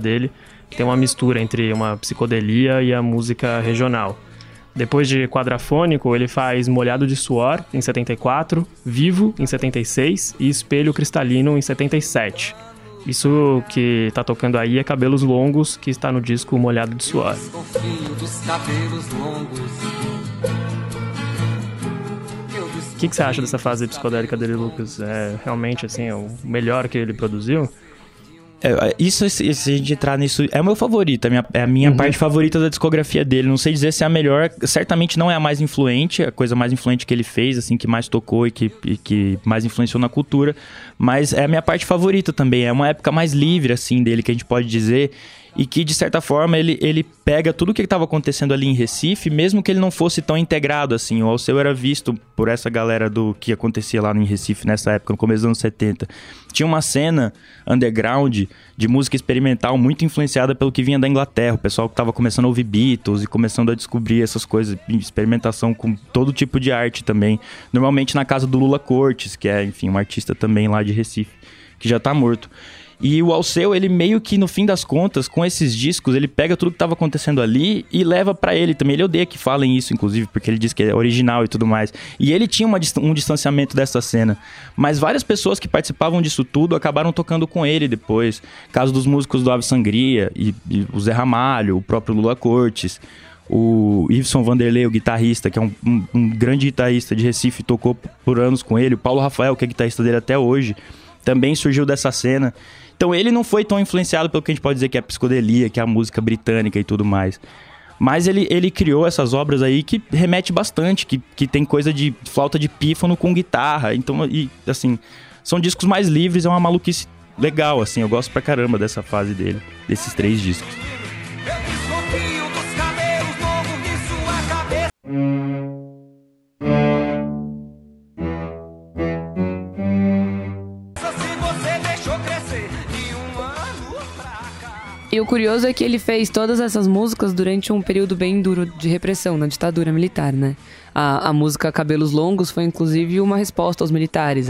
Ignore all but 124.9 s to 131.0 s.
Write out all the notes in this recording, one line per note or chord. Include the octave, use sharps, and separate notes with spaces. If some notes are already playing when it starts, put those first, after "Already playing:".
C#3
D2 D3
E2 E3
E2 E3
F#2 F#3
G2 G3